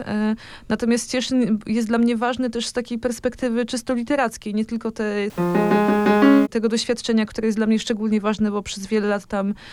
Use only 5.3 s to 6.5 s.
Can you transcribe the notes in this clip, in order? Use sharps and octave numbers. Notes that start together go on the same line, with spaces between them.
F3
G#3
G#3
G#3
G#3
C#4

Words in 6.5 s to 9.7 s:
tego doświadczenia, które jest dla mnie szczególnie ważne, bo przez wiele lat tam